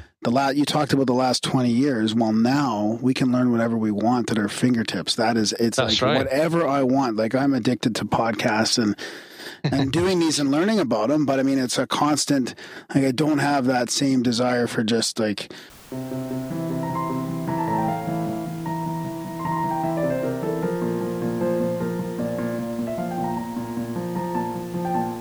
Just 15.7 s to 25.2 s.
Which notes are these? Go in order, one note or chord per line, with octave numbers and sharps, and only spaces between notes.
C3
C3
C3
E3
C3
A#5
E3
C6
C3
E3
E3 A#5
A5
A2 A#5
A5
G5
A2 F5
E3
E3
E3
E3 A#5
E3
E3
E3
C6
E3 A#5
C6
A#5
E3
G5
E3 E5
D5
C3
C5
C3 A#4
E3 A4
F3 A#4
A#2
F3
A#2
F3 C5
A#2 C5
F3 A#4
F3
A#2 D5
A#2
A#2
A#2
E5
F3 F5
G5
A#2
A#5
A#2 A#5
A#2
A#2
F3
F3 A#5
A#2 A5
F3
F3
G5
A#2 A5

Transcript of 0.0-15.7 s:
the last you talked about the last 20 years. Well, now we can learn whatever we want at our fingertips. That is, it's that's like right. whatever I want. Like I'm addicted to podcasts and and doing these and learning about them. But I mean, it's a constant. Like I don't have that same desire for just like